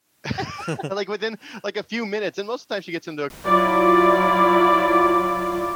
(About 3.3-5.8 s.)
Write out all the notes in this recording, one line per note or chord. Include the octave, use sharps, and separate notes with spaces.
F#3 E4 F4 D5